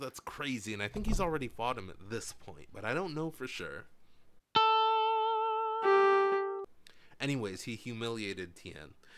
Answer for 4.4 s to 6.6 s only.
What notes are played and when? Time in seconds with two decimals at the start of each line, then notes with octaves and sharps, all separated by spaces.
4.56 A4
5.84 G4